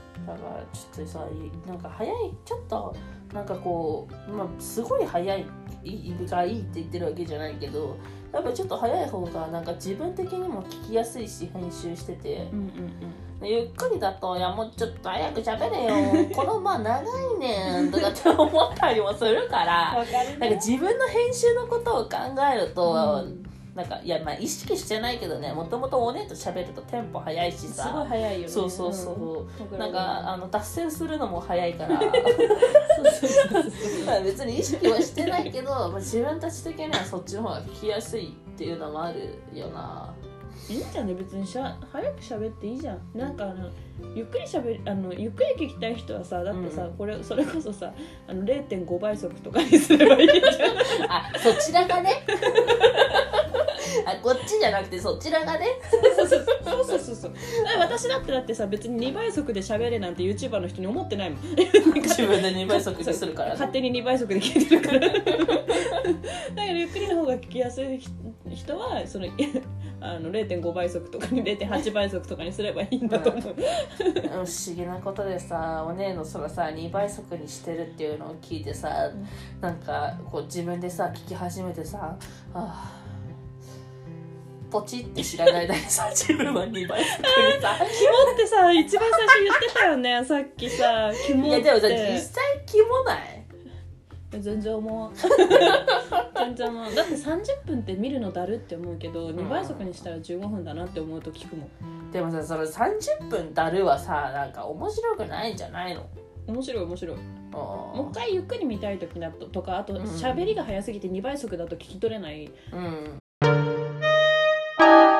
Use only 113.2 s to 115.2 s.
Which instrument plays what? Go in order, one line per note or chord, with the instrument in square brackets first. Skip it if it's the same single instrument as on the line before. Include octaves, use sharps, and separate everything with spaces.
[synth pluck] D3 A#4 D5
[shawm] D#5
[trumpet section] D4 G4 D#5 [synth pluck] E4 A#5 [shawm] G#5